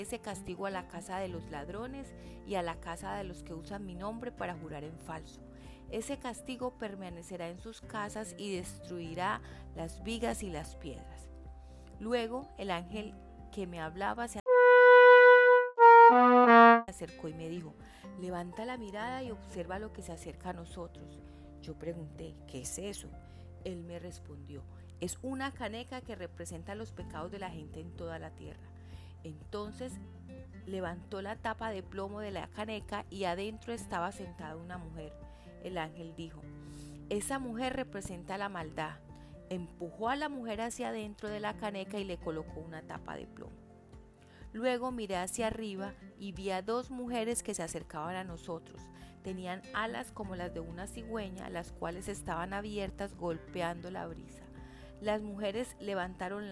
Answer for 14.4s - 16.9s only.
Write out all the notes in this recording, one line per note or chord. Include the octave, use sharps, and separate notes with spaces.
B4
A#4
B3
A#3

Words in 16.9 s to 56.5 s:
acercó y me dijo, levanta la mirada y observa lo que se acerca a nosotros. Yo pregunté, ¿qué es eso? Él me respondió, es una caneca que representa los pecados de la gente en toda la tierra. Entonces levantó la tapa de plomo de la caneca y adentro estaba sentada una mujer. El ángel dijo, esa mujer representa la maldad. Empujó a la mujer hacia adentro de la caneca y le colocó una tapa de plomo. Luego miré hacia arriba y vi a dos mujeres que se acercaban a nosotros. Tenían alas como las de una cigüeña, las cuales estaban abiertas golpeando la brisa. Las mujeres levantaron